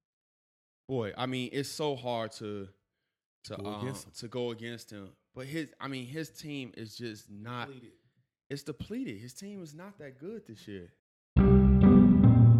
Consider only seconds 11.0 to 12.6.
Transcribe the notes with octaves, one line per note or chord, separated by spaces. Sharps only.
C2 F3 G3
F1 G3 B3
A#2 C4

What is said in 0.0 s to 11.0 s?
boy, I mean, it's so hard to to go um, to go against him. But his, I mean, his team is just not. Depleted. It's depleted. His team is not that good this year.